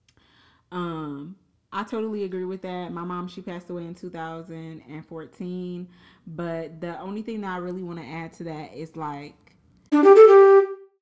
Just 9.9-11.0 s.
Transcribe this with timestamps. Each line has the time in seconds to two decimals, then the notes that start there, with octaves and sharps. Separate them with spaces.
9.92 D4
10.04 G4
10.16 A4
10.28 G4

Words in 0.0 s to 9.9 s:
Um, I totally agree with that. My mom, she passed away in 2014. But the only thing that I really want to add to that is like,